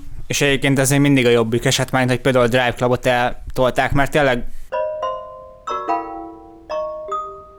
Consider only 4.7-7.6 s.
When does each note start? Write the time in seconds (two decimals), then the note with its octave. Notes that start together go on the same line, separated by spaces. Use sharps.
4.72 C5 C#5 D#5 B5
5.02 C5 E5 C6
5.67 F#4 A#4 D5 A#5 C#6 E6
5.88 E4 A4 A#4 F5 G5 B5
6.70 D#5 E5 A#5 C#6
7.08 G4 D#6